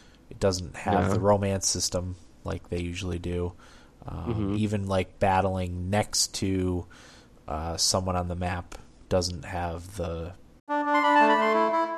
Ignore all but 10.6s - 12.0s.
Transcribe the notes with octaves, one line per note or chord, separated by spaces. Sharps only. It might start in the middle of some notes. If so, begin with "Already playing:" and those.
D4
D4
C6
D4 B5
A3 A5
B5
A3 C6
E4
E4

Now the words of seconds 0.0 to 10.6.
It doesn't have the romance system like they usually do. Um, Mhm. Even like battling next to uh, someone on the map doesn't have the